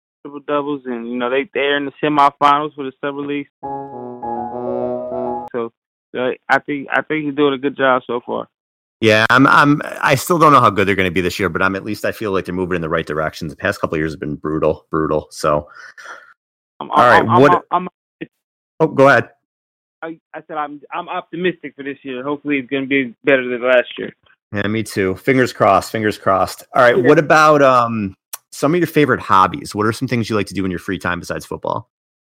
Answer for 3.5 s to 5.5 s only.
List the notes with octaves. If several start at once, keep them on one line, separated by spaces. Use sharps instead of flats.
C#3 G#5
B2
A#2 G#5
F#5
B2 D#5
C#5
D#5
B2 E5
G#5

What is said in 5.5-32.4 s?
So I think I think he's doing a good job so far. Yeah, I'm. I'm. I still don't know how good they're going to be this year, but I'm at least I feel like they're moving in the right direction. The past couple years have been brutal, brutal. So, I'm, all right. I'm, what? I'm, oh, go ahead. I, I said I'm. I'm optimistic for this year. Hopefully, it's going to be better than last year. Yeah, me too. Fingers crossed. Fingers crossed. All right. What about um some of your favorite hobbies? What are some things you like to do in your free time besides football?